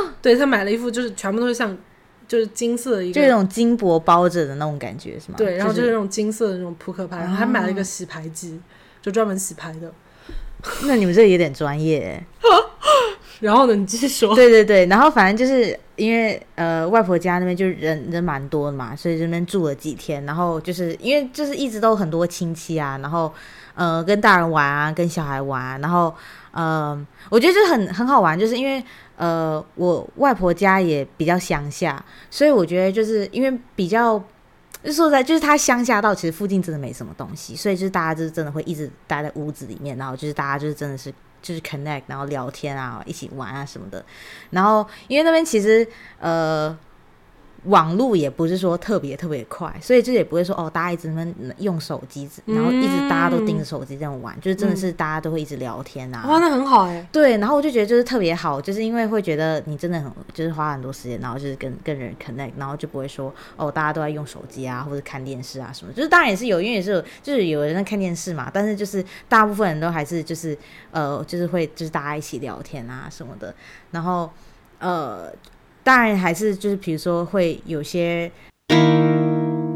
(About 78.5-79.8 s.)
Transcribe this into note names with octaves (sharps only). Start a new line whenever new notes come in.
D#3 A#3 E4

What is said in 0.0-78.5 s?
对他买了一副就是全部都是像就是金色的一个，就那种金箔包着的那种感觉，是吗？对，然后就是是那种金色的那种扑克牌，然后还买了一个洗牌机，就专门洗牌的。那你们这有点专业欸。然后呢，你继续说，对对对，然后反正就是因为呃外婆家那边就是人人蛮多的嘛，所以这边住了几天，然后就是因为就是一直都很多亲戚啊，然后呃跟大人玩啊，跟小孩玩啊，然后呃我觉得就很很好玩，就是因为呃我外婆家也比较乡下，所以我觉得就是因为比较。就说在，就是它乡下到其实附近真的没什么东西，所以就是大家就是真的会一直待在屋子里面，然后就是大家就是真的是 就是 connect，然后聊天啊，一起玩啊什么的。然后因为那边其实呃网络也不是说特别特别快，所以就也不会说哦大家一直那边用手机，然后一直大家都盯着手机这样玩，就是真的是大家都会一直聊天啊。哇，那很好哎，对，然后我就觉得就是特别好，就是因为会觉得你真的很就是花很多时间，然后就是跟跟人 connect，然后就不会说哦大家都在用手机啊或者看电视啊什么，就是当然也是有，因为也是有就是有人在看电视嘛，但是就是大部分人都还是就是 呃就是会就是大家一起聊天啊什么的，然后呃当然还是就是比如说会有些。